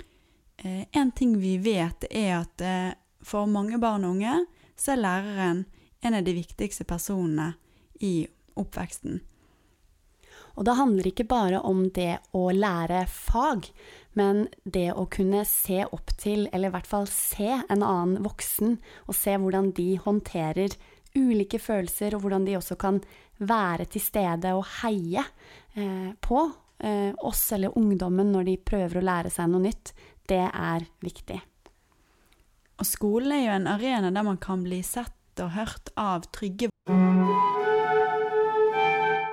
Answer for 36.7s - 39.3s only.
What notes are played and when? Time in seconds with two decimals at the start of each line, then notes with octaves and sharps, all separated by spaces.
36.88 F#3 G#4
37.22 G#4 B5
37.57 A4 F#5
38.25 A4
38.70 A4 G5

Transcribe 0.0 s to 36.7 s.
Eh, en ting vi vet, er at eh, for mange barn og unge så er læreren en av de viktigste personene i oppveksten. Og det handler ikke bare om det å lære fag, men det å kunne se opp til, eller i hvert fall se en annen voksen, og se hvordan de håndterer ulike følelser, og hvordan de også kan være til stede og heie eh, på oss eller ungdommen når de prøver å lære seg noe nytt, det er viktig. Og skolen er jo en arena der man kan bli sett og hørt av trygge